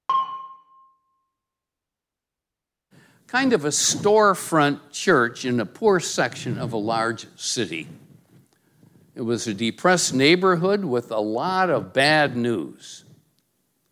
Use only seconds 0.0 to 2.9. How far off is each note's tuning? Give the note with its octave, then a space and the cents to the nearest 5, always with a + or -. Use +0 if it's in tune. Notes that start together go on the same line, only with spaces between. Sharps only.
C6 +30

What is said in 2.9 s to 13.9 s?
kind of a storefront church in a poor section of a large city. It was a depressed neighborhood with a lot of bad news.